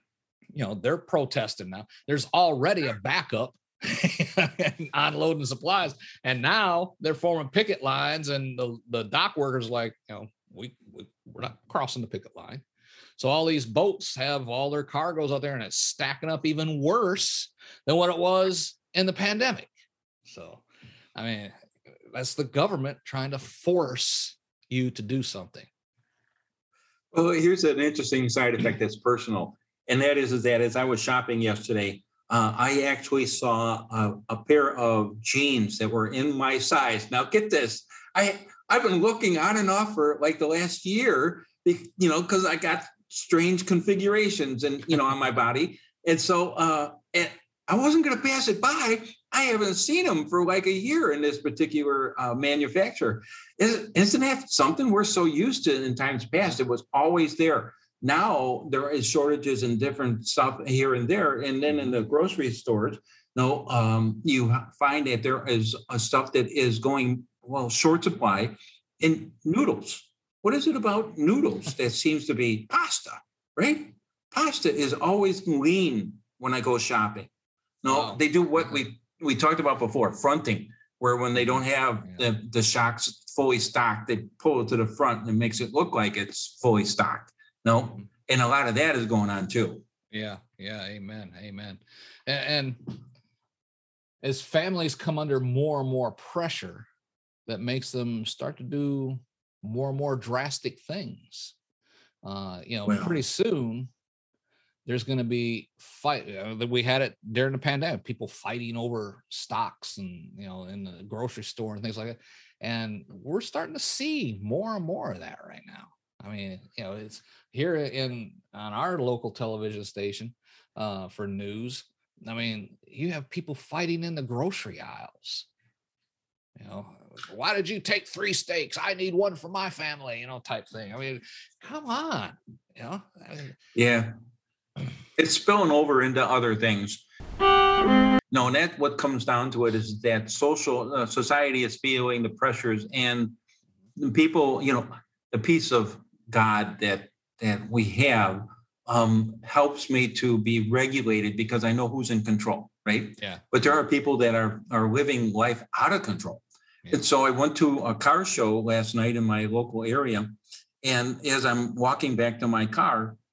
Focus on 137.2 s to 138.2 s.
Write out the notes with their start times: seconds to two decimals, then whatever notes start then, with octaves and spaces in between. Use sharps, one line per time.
137.40 G4 F#5
137.85 G#3 C4